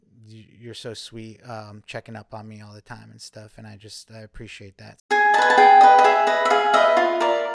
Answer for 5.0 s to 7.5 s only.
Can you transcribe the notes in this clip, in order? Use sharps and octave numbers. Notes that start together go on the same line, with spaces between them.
G#4 G#5
B4 D#5 G#5 A5
A5
G#4 G5
B4 D#5
D#5
G#4 E5
B4 D#5
E5
G#4 F5
B4 D#5 E5
F4
A#4 D5